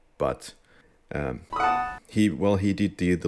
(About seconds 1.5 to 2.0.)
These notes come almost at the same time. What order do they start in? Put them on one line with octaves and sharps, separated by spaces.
B5 D#6 F#5 A5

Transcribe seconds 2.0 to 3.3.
he well he did the, the